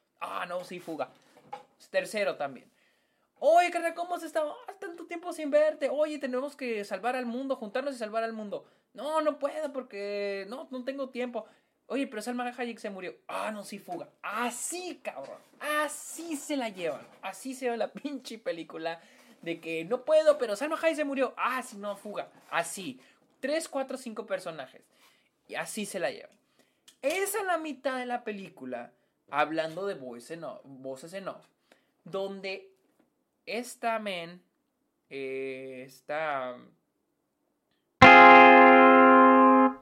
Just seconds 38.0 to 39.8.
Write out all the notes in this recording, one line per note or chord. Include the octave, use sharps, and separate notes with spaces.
C4 F4 G#4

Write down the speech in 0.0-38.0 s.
Ah, no, sí, fuga. Tercero también. Oye, carnal, ¿cómo has estado? Ah, tanto tiempo sin verte. Oye, tenemos que salvar al mundo, juntarnos y salvar al mundo. No, no puedo porque no, no tengo tiempo. Oye, pero Salma Hayek se murió. Ah, no, sí, fuga. Así, cabrón. Así se la llevan. Así se ve la pinche película de que no puedo, pero Salma Hayek se murió. Ah, sí, no, fuga. Así. Tres, cuatro, cinco personajes. Y así se la llevan. Esa es la mitad de la película, hablando de voices en voces en off, donde esta men, eh, esta...